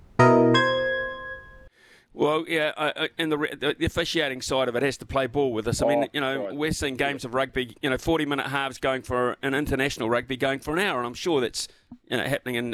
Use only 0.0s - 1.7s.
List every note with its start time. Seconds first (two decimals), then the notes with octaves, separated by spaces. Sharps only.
0.19 B2 E4 A#4 D#5
0.54 C5 G#6